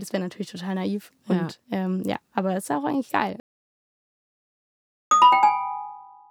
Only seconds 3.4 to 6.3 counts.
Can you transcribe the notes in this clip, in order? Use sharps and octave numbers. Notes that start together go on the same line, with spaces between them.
D#6
B5
G5
G#5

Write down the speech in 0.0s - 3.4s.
Das wäre natürlich total naiv. Und ja, ähm, ja aber es ist auch eigentlich geil.